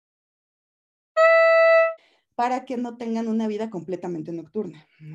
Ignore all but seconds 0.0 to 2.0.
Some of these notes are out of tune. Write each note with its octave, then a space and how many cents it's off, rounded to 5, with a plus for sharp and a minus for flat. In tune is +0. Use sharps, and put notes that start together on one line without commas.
E5 -5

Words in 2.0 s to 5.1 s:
para que no tengan una vida completamente nocturna.